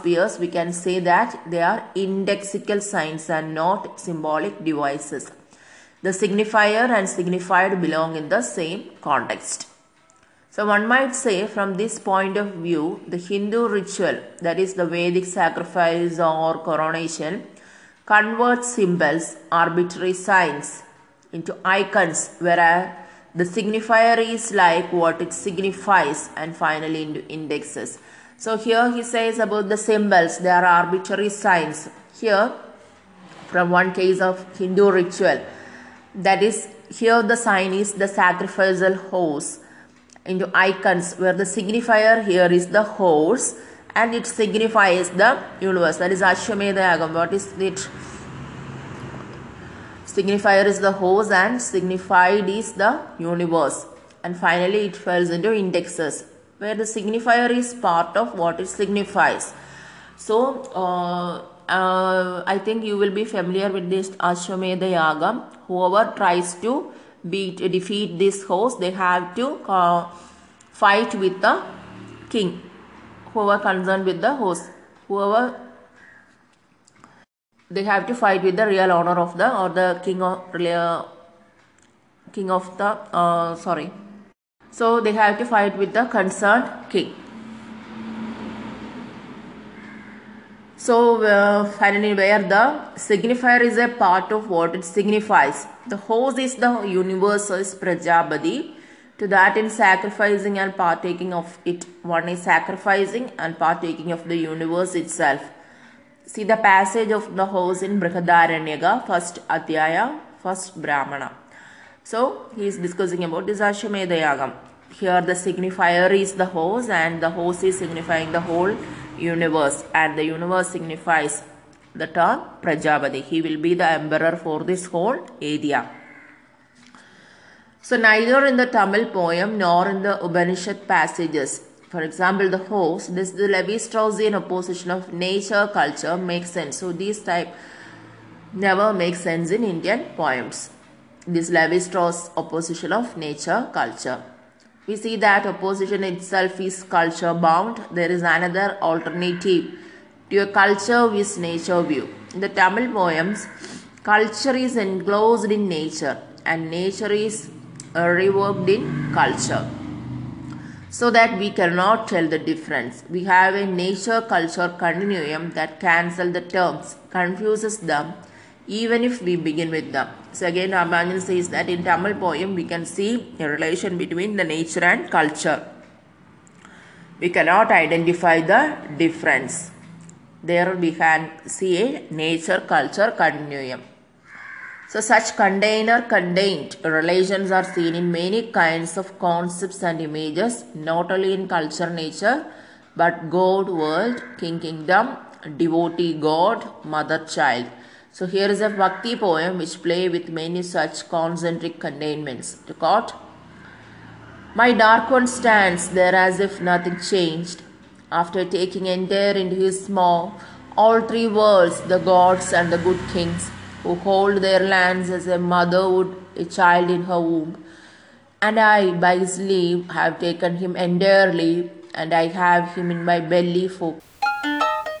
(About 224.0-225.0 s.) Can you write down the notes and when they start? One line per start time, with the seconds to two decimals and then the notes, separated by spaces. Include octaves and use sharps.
224.22 G#5 F6
224.43 D4
224.60 D#5 A5 D#6 E6
224.86 D#5